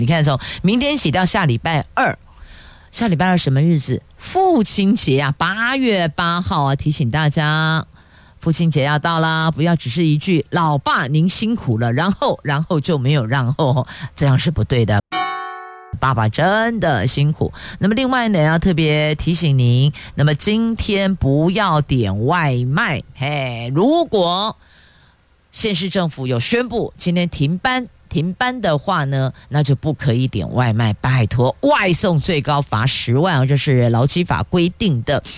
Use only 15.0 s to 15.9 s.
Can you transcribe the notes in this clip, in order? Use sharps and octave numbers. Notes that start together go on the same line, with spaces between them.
F#4 A4 F#5 G5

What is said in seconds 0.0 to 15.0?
你看，从明天起到下礼拜二，下礼拜二什么日子？父亲节啊，八月八号啊，提醒大家。父亲节要到啦，不要只是一句“老爸您辛苦了”，然后然后就没有然后，这样是不对的。